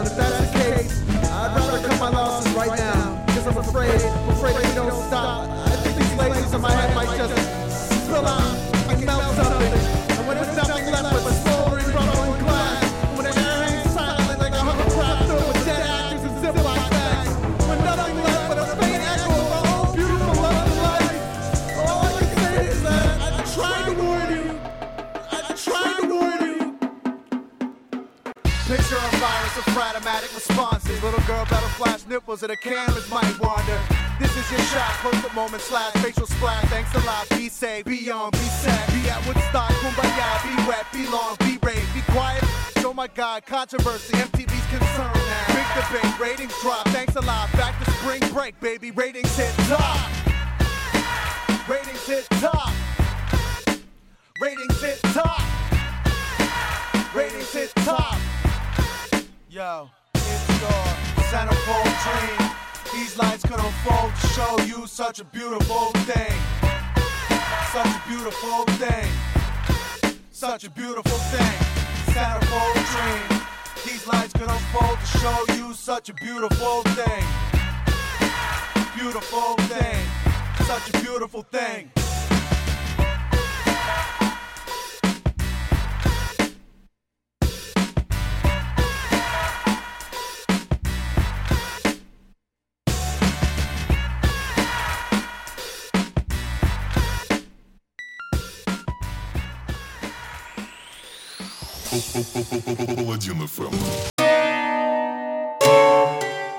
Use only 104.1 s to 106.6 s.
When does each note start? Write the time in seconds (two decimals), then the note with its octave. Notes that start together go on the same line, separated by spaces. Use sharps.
104.18 B3 D4 D#4
105.61 D3 C4 A4 C#5
106.21 G4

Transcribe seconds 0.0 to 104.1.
And if that's the case, I'd rather cut my losses right now. Because I'm afraid, I'm afraid we don't stop, I think these lasers in my head might just spill out and melt something. And when there's nothing left but flash nipples and the cameras might wander. This is your shot, post the moment slash facial splash. Thanks a lot, be safe, be on, be sad, be at Woodstock, kumbaya, be wet, be long, be brave, be quiet. Oh my God, controversy, MTV's concerned now. Big debate, ratings drop. Thanks a lot, back to spring break, baby. Ratings hit top. Ratings hit top. Ratings hit top. Ratings hit top. Yo, it's your centerfold dream. These lights could unfold to show you such a beautiful thing. Such a beautiful thing. Such a beautiful thing. Centerfold dream. These lights could unfold to show you such a beautiful thing. Beautiful thing. Such a beautiful thing. Паладин ФМ.